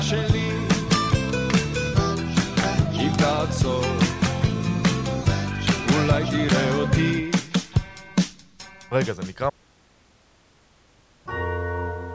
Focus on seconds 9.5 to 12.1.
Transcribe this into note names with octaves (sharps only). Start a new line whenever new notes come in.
F2 F#4 A#4 A#5